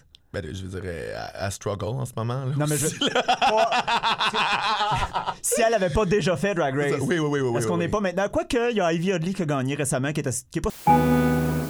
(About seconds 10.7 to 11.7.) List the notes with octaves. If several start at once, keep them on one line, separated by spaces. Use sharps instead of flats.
D#2 D#3 F#3 B3 G#5